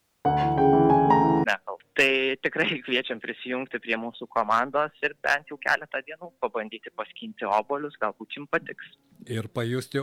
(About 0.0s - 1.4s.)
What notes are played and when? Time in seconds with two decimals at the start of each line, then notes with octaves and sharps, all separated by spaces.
0.25 D2 F#5
0.41 E3
0.57 C#3 G5
0.73 E3
0.89 E3 G#5
1.06 A3 A#5
1.22 E3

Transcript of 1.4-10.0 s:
nekalbu. Tai tikrai kviečiam prisijungti prie mūsų komandos ir bent jau keletą dienų pabandyti paskinti obolius, galbūt jums patiks. Ir pajusti